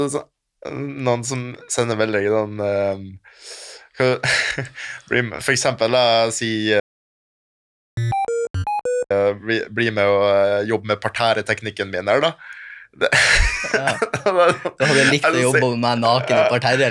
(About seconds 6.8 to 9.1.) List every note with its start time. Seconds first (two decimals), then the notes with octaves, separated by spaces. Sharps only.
7.97 A#2
8.12 G5
8.28 A#4
8.54 F#2
8.67 G#5
8.85 B4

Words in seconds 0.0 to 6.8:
det er så, noen som sender veldig sånn bli For eksempel, da, si